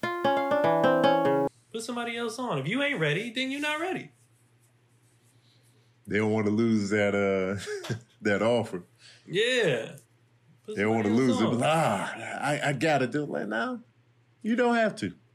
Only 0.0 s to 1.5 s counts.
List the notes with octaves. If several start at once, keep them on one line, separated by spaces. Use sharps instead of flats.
F4
C#4
F5
D4
E3
C4
C#4
C#3